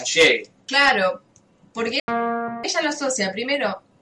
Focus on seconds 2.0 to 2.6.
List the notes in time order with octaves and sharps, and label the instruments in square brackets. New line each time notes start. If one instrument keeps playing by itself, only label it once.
[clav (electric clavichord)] A#3